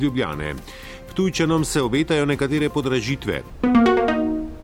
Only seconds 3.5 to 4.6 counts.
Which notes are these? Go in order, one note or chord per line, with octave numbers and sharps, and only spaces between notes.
B3
A#3
F#4
A#3
D#4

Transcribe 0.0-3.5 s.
Ljubljane. Tujčanom se obetajo nekatere podražitve,